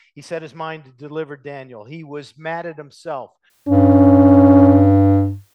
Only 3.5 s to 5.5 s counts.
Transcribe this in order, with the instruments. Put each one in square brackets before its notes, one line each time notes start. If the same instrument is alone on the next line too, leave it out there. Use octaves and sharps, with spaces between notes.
[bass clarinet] G2 [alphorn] C#4